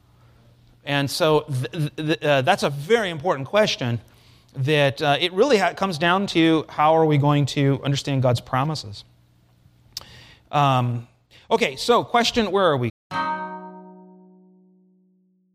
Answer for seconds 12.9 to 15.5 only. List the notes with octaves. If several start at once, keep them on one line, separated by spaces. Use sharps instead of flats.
F#3 D#4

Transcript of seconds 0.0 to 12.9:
And so th- th- uh, that's a very important question that uh, it really ha- comes down to how are we going to understand God's promises. Um, okay, so question, where are we?